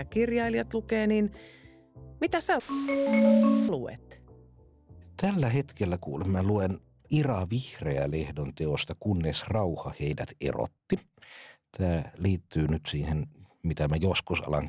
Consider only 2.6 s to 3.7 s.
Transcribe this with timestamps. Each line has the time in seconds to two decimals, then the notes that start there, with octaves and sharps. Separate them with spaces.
2.69 C#4
2.88 C#4 C#5
3.06 A3
3.13 C#5
3.25 A3 D5
3.43 C#4